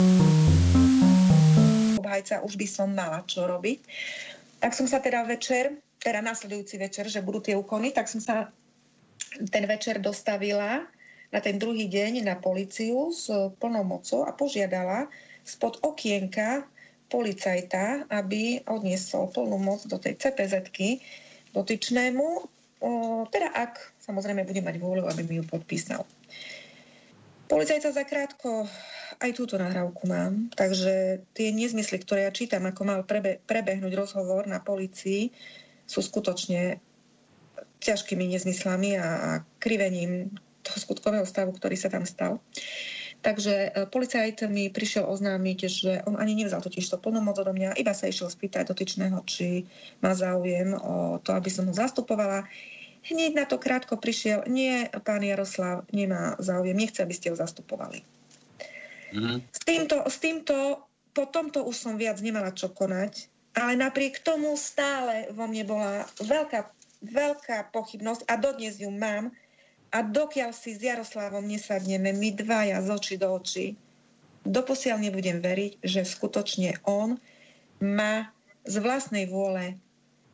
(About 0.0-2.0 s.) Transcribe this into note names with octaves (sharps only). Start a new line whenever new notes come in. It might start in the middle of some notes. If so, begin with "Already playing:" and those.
Already playing: F#3
D#3
F2
C4
F#3
D#3
A3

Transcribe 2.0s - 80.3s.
obhajca už by som mala čo robiť. Tak som sa teda večer, teda nasledujúci večer, že budú tie úkony, tak som sa ten večer dostavila na ten druhý deň na policiu s plnou mocou a požiadala spod okienka policajta, aby odniesol plnú moc do tej cpz dotyčnému, teda ak samozrejme bude mať vôľu, aby mi ju podpísal. Policajt sa zakrátko aj túto nahrávku mám, takže tie nezmysly, ktoré ja čítam, ako mal prebe, prebehnúť rozhovor na policii, sú skutočne ťažkými nezmyslami a, a krivením toho skutkového stavu, ktorý sa tam stal. Takže e, policajt mi prišiel oznámiť, že on ani nevzal totiž to plnú moc odo mňa, iba sa išiel spýtať dotyčného, či má záujem o to, aby som ho zastupovala. Hneď na to krátko prišiel, nie, pán Jaroslav nemá záujem, nechce, aby ste ho zastupovali. Mm-hmm. S, týmto, s týmto, po tomto už som viac nemala čo konať, ale napriek tomu stále vo mne bola veľká, veľká pochybnosť a dodnes ju mám, a dokiaľ si s Jaroslavom nesadneme my dvaja z očí do očí, doposiaľ nebudem veriť, že skutočne on má z vlastnej vôle